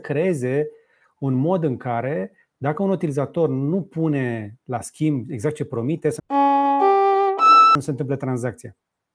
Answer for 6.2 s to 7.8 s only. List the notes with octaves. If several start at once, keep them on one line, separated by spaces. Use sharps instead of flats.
C#4
G4
E6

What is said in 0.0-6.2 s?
creeze un mod în care, dacă un utilizator nu pune la schimb exact ce promite, să